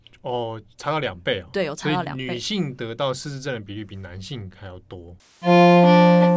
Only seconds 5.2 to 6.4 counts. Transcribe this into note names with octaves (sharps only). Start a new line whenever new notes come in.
F3 F4
D4